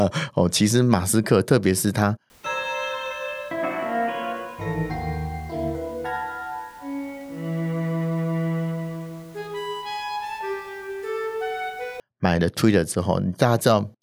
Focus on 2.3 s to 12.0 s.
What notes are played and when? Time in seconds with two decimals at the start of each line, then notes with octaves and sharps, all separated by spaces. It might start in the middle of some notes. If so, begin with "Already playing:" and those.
2.44 C5 D5 A#5 E6 G#6 E7
3.51 E4
3.63 C4 D4 E4 F#4
3.82 A#3
4.08 F4 B4 C#5
4.59 G#1 D#3 E3 A4 A#6
4.89 D#2 A#3 F#4 G5 C7
5.49 D3 A#3 E4
5.75 B4
6.04 F#5 A5 B5 F6 G#6 A#6
6.82 C#4
7.34 E3
9.34 G#4
9.53 B5
9.84 G#5
10.21 A5
10.42 G4
11.03 A4
11.41 F#5
11.79 B4